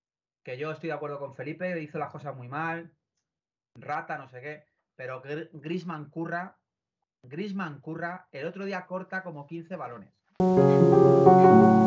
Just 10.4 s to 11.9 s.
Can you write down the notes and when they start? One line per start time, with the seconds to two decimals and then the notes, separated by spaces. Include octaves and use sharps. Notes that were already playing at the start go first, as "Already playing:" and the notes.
Already playing: F#3
10.57 C#3 G#4
10.80 F3
10.92 G4
11.03 C#3
11.26 F#3 F#4
11.44 F#4
11.49 A2
11.61 F#4